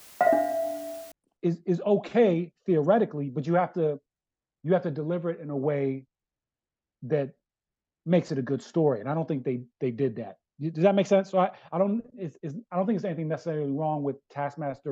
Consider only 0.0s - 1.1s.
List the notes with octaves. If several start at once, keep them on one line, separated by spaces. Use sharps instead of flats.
F5
E5
D4